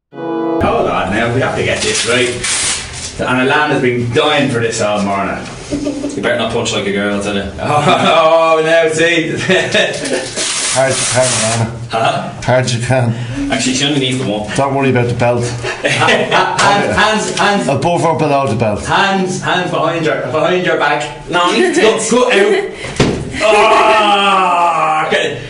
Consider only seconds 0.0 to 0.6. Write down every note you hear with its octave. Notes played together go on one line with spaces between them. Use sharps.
C#3 E3 A#3 E4 B4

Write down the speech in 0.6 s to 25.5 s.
Hold on now. We have to get this right. And Alanna's been dying for this all morning. You better not punch like a girl, I tell you. Oh, now see. Hard as you can, Alanna. Huh? Hard as you can. Actually, she underneath the one. Don't worry about the belt. hands, hands, hands, Above or below the belt. hands, hands behind your, behind your back. No, you need to Go, go out. Oh, okay.